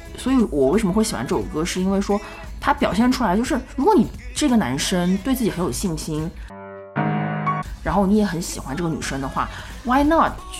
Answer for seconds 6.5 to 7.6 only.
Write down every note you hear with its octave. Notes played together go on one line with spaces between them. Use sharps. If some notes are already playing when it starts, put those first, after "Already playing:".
Already playing: G2
A1 G#2 D#3
C#6